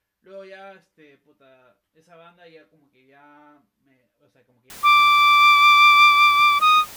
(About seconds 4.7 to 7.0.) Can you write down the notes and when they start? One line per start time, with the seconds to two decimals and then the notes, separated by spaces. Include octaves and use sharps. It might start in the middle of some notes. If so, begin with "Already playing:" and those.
4.83 D6
6.61 D#6